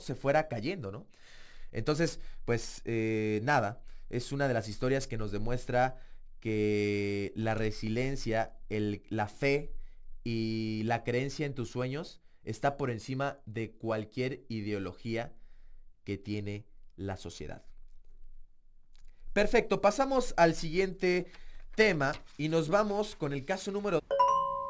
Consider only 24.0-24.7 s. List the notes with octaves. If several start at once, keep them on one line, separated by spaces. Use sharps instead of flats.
C#5
B5
C6